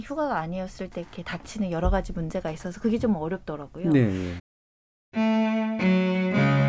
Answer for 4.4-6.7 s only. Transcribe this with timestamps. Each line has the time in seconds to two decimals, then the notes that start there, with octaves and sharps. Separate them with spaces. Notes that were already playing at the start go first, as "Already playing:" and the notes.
5.15 A3
5.79 F#3
6.32 C#3 G#3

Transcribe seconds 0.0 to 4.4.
휴가가 아니었을 때 이렇게 닥치는 여러 가지 문제가 있어서 그게 좀 어렵더라고요. 네.